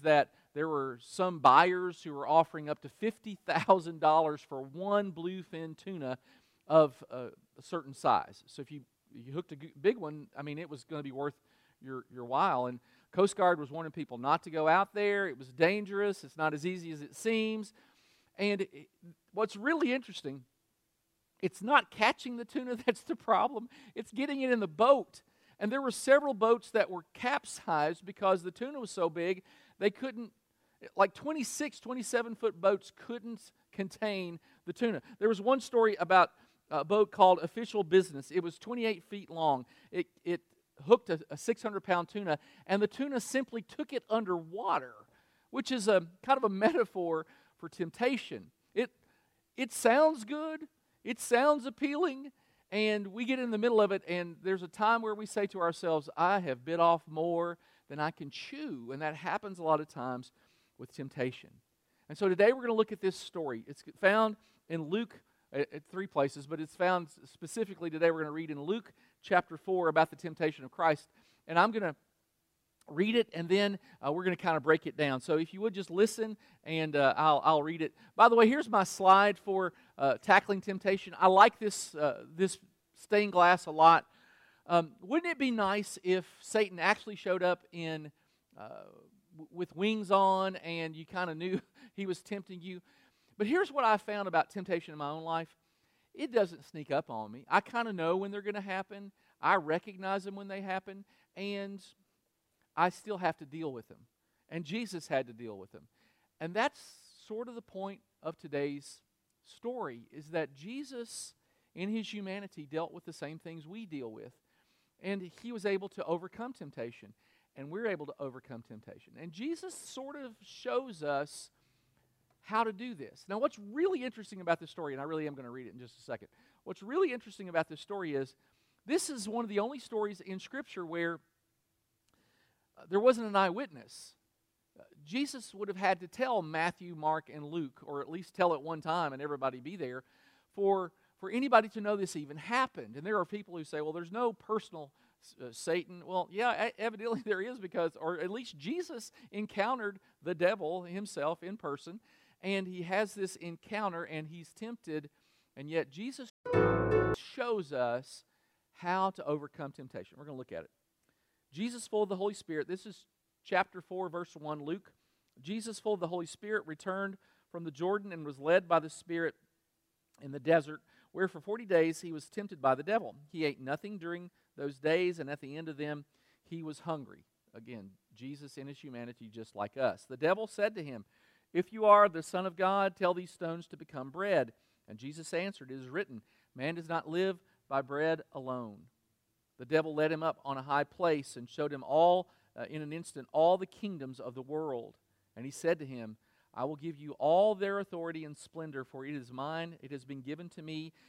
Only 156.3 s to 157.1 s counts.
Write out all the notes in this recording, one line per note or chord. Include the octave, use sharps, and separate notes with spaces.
B4
A1 A2 F#3 C4 F#4 A4
F#4 A4